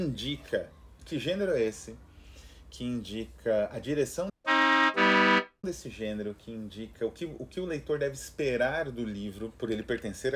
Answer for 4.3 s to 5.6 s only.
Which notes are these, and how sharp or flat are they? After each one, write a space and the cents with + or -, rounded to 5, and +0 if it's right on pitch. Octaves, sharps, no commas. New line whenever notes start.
C4 +45 D#4 +20
G3 +0 B3 +0 E4 -45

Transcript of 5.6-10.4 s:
desse gênero, que indica o que o, que o leitor deve esperar do livro por ele pertencer